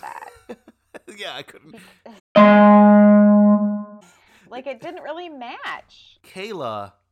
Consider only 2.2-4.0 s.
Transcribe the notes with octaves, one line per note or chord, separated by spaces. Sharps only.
G#3 D#5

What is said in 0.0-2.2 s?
that. yeah, I couldn't.